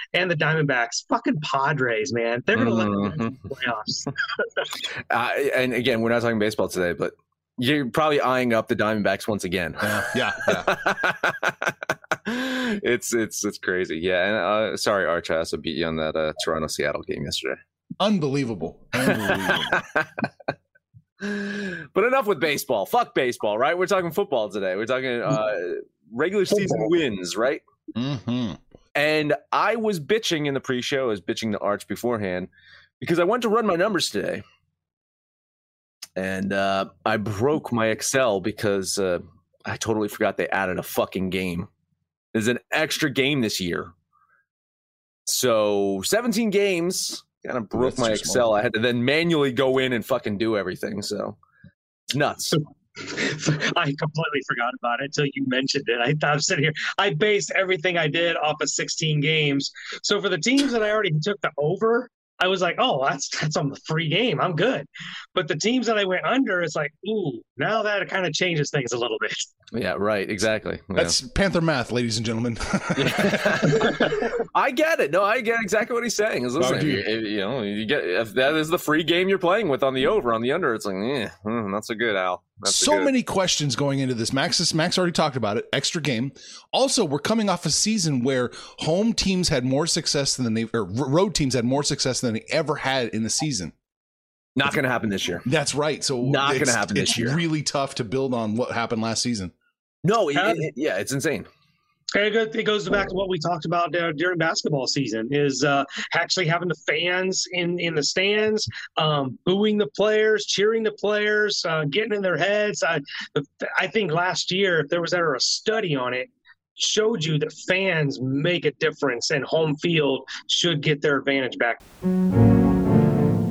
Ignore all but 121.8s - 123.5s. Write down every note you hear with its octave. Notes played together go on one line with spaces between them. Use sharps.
F#3
A1 D2 A2 F#3 A#3 C#4
G#2 B2 D3 F3 A3 A#3
A2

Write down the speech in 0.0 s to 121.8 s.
and the Diamondbacks. Fucking Padres, man, they're gonna let them in the playoffs. Uh, and again, we're not talking baseball today, but you're probably eyeing up the Diamondbacks once again. yeah, yeah, yeah. it's it's it's crazy. Yeah, and uh, sorry, Arch, I also beat you on that uh, Toronto Seattle game yesterday. Unbelievable. Unbelievable. but enough with baseball. Fuck baseball, right? We're talking football today. We're talking uh, regular season wins, right? hmm And I was bitching in the pre-show, I was bitching to Arch beforehand because I went to run my numbers today, and uh, I broke my Excel because uh, I totally forgot they added a fucking game. There's an extra game this year, so 17 games. Kind of broke That's my Excel. small. I had to then manually go in and fucking do everything. So it's nuts. I completely forgot about it until you mentioned it. I thought I'm sitting here. I based everything I did off of 16 games. So for the teams that I already took the over, I was like, oh, that's that's on the free game. I'm good. But the teams that I went under, it's like, ooh, now that kind of changes things a little bit. Yeah, right. Exactly. Yeah. That's Panther math, ladies and gentlemen. I get it. No, I get exactly what he's saying. Is listen, Oh, you? you know, you get if that is the free game you're playing with on the over, on the under, it's like, eh, hmm, not so good, Al. Not so good. many questions going into this. Max, Max already talked about it. Extra game. Also, we're coming off a season where home teams had more success than they, or road teams had more success than they ever had in the season. Not going to happen this year. That's right. So Not gonna happen this it's year. really tough to build on what happened last season. No, it, it- it- yeah, it's insane. And it it goes back to what we talked about uh, during basketball season is uh, actually having the fans in, in the stands, um, booing the players, cheering the players, uh, getting in their heads. I, I think last year, if there was ever a study on it, showed you that fans make a difference and home field should get their advantage back